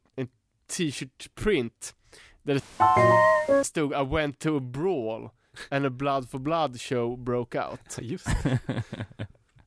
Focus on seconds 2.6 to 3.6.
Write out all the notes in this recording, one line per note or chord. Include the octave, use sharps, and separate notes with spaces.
F#5 A5 C6 E6
A#2 F#3 D#5 C7
A#5
C#4 C#5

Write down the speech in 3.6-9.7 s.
stod I went to a brawl and a Blood for Blood show broke out. Just